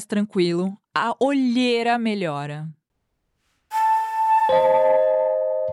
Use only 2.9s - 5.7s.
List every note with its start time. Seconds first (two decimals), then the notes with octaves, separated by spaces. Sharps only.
3.73 A5
4.49 C5 D#5